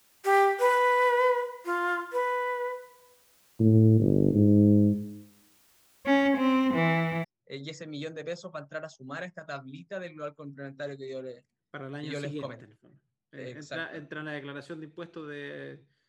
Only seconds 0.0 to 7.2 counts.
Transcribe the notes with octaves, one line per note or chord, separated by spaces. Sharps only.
G4
B4
F4
B4
A2
G1
G#2
C#4
C4
E3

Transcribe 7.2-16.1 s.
y ese millón de pesos va a entrar a sumar a esta tablita del global complementario que yo, le, Para el año siguiente, entra, entra, en la declaración de impuestos de,